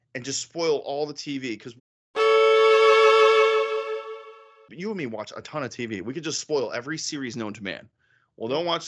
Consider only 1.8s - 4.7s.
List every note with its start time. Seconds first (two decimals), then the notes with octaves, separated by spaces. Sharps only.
2.16 A4 C#5